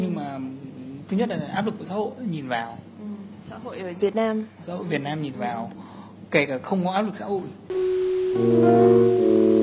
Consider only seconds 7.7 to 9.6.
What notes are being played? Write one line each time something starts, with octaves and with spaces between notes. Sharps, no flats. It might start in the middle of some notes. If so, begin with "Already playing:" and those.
Already playing: F#4
A#2 F#4
E4
F4
F#4
A2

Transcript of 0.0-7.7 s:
nhưng mà thứ nhất là áp lực của xã hội nhìn vào ừ. xã hội ở Việt Nam xã hội Việt Nam nhìn vào kể cả không có áp lực xã hội